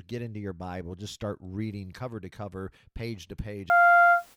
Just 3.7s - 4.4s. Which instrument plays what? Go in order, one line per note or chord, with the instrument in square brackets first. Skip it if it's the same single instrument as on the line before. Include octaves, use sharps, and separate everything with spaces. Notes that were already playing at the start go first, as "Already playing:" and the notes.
Already playing: [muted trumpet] F5